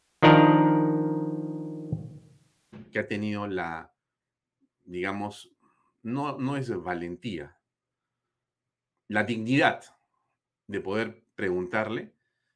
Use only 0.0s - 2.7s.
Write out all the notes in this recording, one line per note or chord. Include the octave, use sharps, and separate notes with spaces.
D#3 F3 D4 D#4 A#4